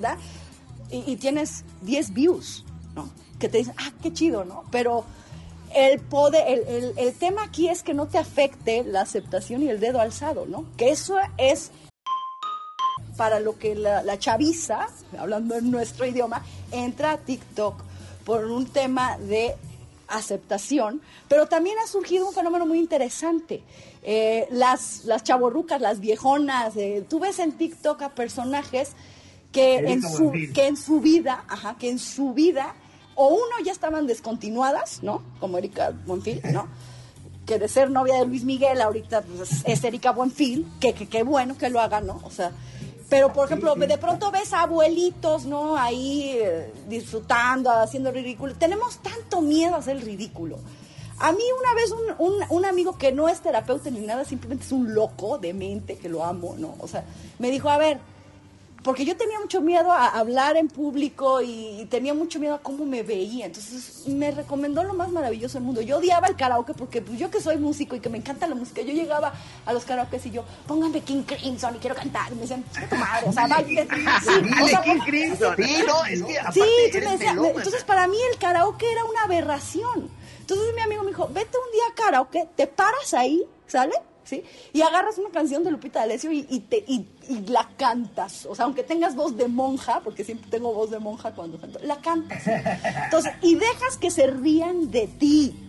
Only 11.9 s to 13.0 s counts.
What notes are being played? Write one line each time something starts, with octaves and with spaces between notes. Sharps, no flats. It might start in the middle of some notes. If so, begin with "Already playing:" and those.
C6
D#6
C6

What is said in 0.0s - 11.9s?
bla. Y, y tienes 10 views, ¿no? Que te dicen, ah, qué chido, ¿no? Pero el, poder, el, el, tema aquí es que no te afecte la aceptación y el dedo alzado, ¿no? Que eso es